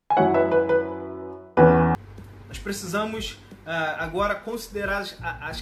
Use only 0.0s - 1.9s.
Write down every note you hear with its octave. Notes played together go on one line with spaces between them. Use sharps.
G#5
F#2 F#3 E4 C#5 F#5
B4 E5
B4
B4
E2 E3 C#4 B4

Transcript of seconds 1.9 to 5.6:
nós precisamos uh, agora considerar as, as